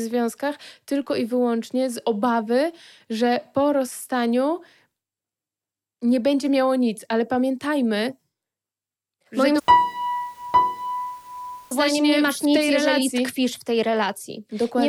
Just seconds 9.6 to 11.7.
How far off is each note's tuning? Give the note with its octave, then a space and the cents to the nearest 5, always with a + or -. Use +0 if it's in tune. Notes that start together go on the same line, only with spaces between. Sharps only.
B5 -20
B5 +5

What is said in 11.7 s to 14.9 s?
zdaniem nie masz nic, jeżeli relacji. tkwisz w tej relacji. Dokładnie.